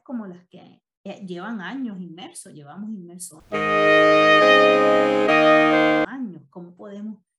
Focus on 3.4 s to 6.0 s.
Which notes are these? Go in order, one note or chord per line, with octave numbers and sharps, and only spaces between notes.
G#2 D#3 G#3 D#5
C#3 G#3 C4 D#4
D#3 A#3 D#4 D#5
C5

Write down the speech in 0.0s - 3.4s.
como las que eh, llevan años inmersos, llevamos inmersos